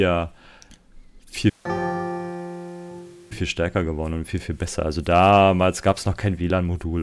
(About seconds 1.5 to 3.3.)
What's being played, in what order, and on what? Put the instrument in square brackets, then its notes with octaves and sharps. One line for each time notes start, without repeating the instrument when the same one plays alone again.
[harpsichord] F3 G4